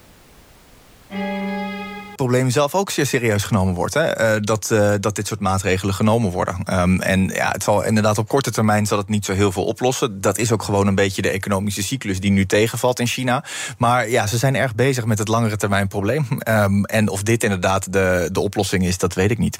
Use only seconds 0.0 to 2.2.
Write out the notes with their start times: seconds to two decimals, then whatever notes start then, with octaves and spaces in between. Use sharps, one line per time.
1.11 G3 G#4
1.46 G#4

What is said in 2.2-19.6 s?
probleem zelf ook zeer serieus genomen wordt. Hè? Uh, dat, uh, dat dit soort maatregelen genomen worden. Um, en ja, het zal inderdaad op korte termijn zal het niet zo heel veel oplossen. Dat is ook gewoon een beetje de economische cyclus die nu tegenvalt in China. Maar ja, ze zijn erg bezig met het langere termijn probleem. Um, en of dit inderdaad de, de oplossing is, dat weet ik niet.